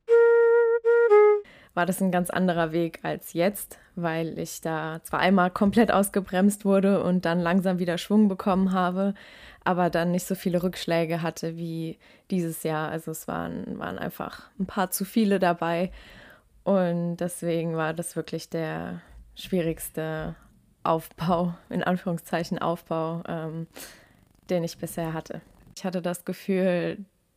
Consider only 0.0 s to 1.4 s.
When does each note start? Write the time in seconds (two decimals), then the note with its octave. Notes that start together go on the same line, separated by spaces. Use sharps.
0.09 A#4
0.84 A#4
1.09 G#4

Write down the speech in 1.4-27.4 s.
war das ein ganz anderer Weg als jetzt, weil ich da zwar einmal komplett ausgebremst wurde und dann langsam wieder Schwung bekommen habe, aber dann nicht so viele Rückschläge hatte wie dieses Jahr. Also es waren, waren einfach ein paar zu viele dabei und deswegen war das wirklich der schwierigste Aufbau, in Anführungszeichen Aufbau, ähm, den ich bisher hatte. Ich hatte das Gefühl,